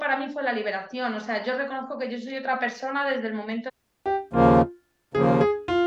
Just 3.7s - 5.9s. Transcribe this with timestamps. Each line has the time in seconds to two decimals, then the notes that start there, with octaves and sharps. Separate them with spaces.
4.06 G4
4.33 D#2 C#3 F3 A#3 F4
5.14 D#2 C#3 F3 A#3 G#4
5.41 G#4
5.68 F4